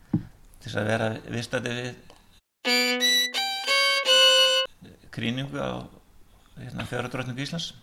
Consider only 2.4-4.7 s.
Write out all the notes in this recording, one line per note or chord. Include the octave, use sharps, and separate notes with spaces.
B3 D7
B6
G5
C#5 G6
C5 F#6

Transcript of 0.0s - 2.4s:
til að vera vistandi við